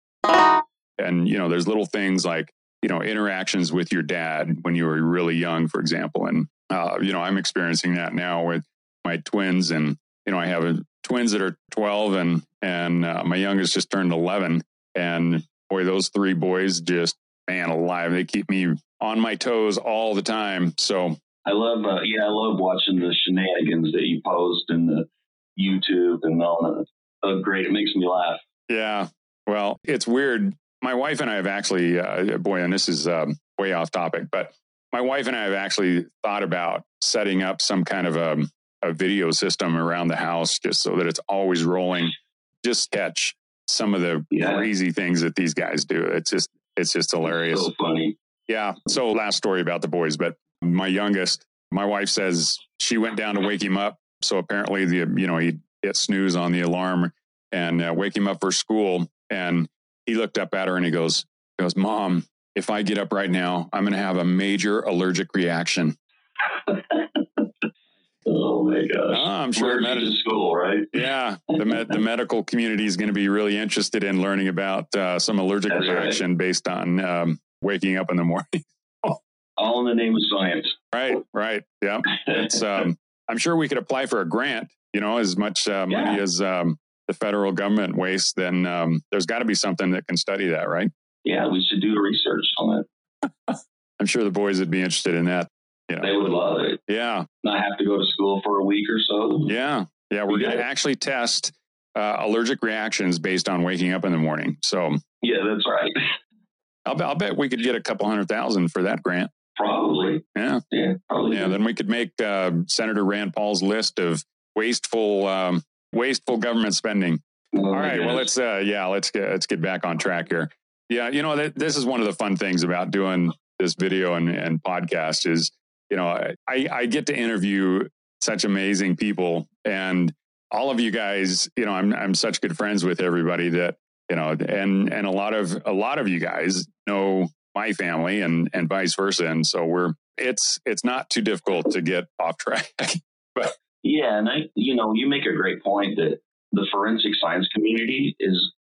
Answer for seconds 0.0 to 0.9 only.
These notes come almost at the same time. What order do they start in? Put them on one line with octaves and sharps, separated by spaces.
G#3 E3 F#4 D#4